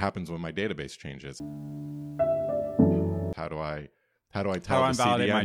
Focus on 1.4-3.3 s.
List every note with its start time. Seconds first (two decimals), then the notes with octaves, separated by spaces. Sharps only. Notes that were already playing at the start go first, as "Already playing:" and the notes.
Already playing: D2
2.19 E5
2.49 D5
2.79 F#2 E3 A4